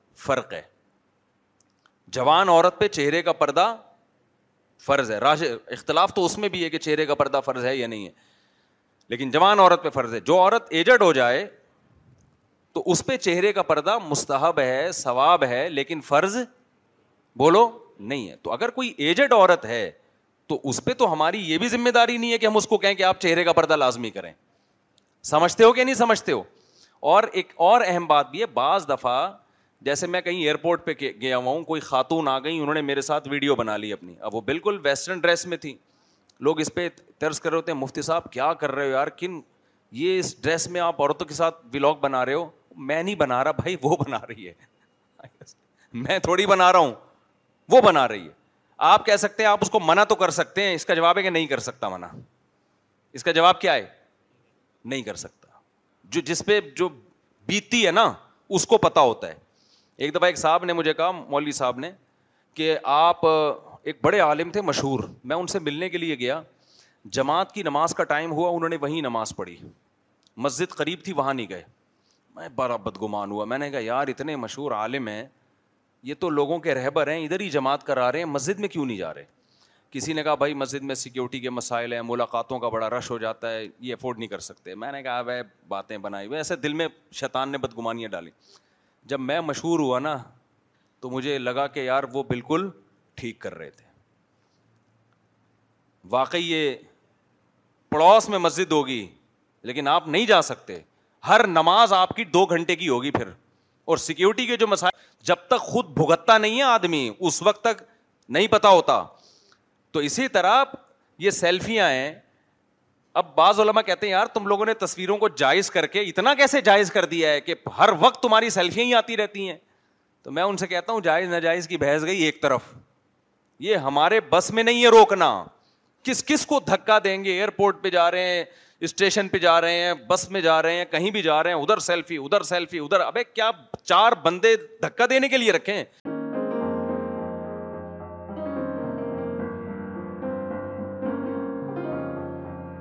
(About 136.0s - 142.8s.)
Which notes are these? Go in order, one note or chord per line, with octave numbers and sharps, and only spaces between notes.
D#3 A#3 C#4
G#3 C4
A#3
F2 C4
G#3 C4 D#4
F2
G#3
F2
F2
G3
D#4
C#4
D#3 C4
A#3
C3
A#3
F2
A#3
G1
G2
F3
G2 C4
G1
G1
C4
G1 A#3 C#4
C4
A#3 C#4
G1
C#3
G4
F4
D#4
F2 C#4 F4
F2
F2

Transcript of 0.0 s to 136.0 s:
فرق ہے جوان عورت پہ چہرے کا پردہ فرض ہے راش اختلاف تو اس میں بھی ہے کہ چہرے کا پردہ فرض ہے یا نہیں ہے لیکن جوان عورت پہ فرض ہے جو عورت ایجڈ ہو جائے تو اس پہ چہرے کا پردہ مستحب ہے ثواب ہے لیکن فرض بولو نہیں ہے تو اگر کوئی ایجڈ عورت ہے تو اس پہ تو ہماری یہ بھی ذمہ داری نہیں ہے کہ ہم اس کو کہیں کہ آپ چہرے کا پردہ لازمی کریں سمجھتے ہو کہ نہیں سمجھتے ہو اور ایک اور اہم بات بھی ہے بعض دفعہ جیسے میں کہیں ایئرپورٹ پہ گیا ہوا ہوں کوئی خاتون آ گئی انہوں نے میرے ساتھ ویڈیو بنا لی اپنی اب وہ بالکل ویسٹرن ڈریس میں تھی لوگ اس پہ ترس کر رہے ہوتے ہیں مفتی صاحب کیا کر رہے ہو یار کن یہ اس ڈریس میں آپ عورتوں کے ساتھ ولاگ بنا رہے ہو میں نہیں بنا رہا بھائی وہ بنا رہی ہے میں تھوڑی بنا رہا ہوں وہ بنا رہی ہے آپ کہہ سکتے ہیں آپ اس کو منع تو کر سکتے ہیں اس کا جواب ہے کہ نہیں کر سکتا منع اس کا جواب کیا ہے نہیں کر سکتا جو جس پہ جو بیتی ہے نا اس کو پتا ہوتا ہے ایک دفعہ ایک صاحب نے مجھے کہا مولوی صاحب نے کہ آپ ایک بڑے عالم تھے مشہور میں ان سے ملنے کے لیے گیا جماعت کی نماز کا ٹائم ہوا انہوں نے وہیں نماز پڑھی مسجد قریب تھی وہاں نہیں گئے میں بڑا بدگمان ہوا میں نے کہا یار اتنے مشہور عالم ہیں یہ تو لوگوں کے رہبر ہیں ادھر ہی جماعت کرا رہے ہیں مسجد میں کیوں نہیں جا رہے کسی نے کہا بھائی مسجد میں سیکیورٹی کے مسائل ہیں ملاقاتوں کا بڑا رش ہو جاتا ہے یہ افورڈ نہیں کر سکتے میں نے کہا وہ باتیں بنائی ہوئی ایسے دل میں شیطان نے بدگمانیاں ڈالیں جب میں مشہور ہوا نا تو مجھے لگا کہ یار وہ بالکل ٹھیک کر رہے تھے واقعی یہ پڑوس میں مسجد ہوگی لیکن آپ نہیں جا سکتے ہر نماز آپ کی دو گھنٹے کی ہوگی پھر اور سیکیورٹی کے جو مسائل جب تک خود بھگتتا نہیں ہے آدمی اس وقت تک نہیں پتا ہوتا تو اسی طرح یہ سیلفیاں ہیں اب بعض علماء کہتے ہیں یار تم لوگوں نے تصویروں کو جائز کر کے اتنا کیسے جائز کر دیا ہے کہ ہر وقت تمہاری سیلفیاں ہی آتی رہتی ہیں تو میں ان سے کہتا ہوں جائز ناجائز کی بحث گئی ایک طرف یہ ہمارے بس میں نہیں ہے روکنا کس کس کو دھکا دیں گے ایئرپورٹ پہ جا رہے ہیں اسٹیشن پہ جا رہے ہیں بس میں جا رہے ہیں کہیں بھی جا رہے ہیں ادھر سیلفی ادھر سیلفی ادھر ابھی کیا چار بندے دھکا دینے کے لیے رکھیں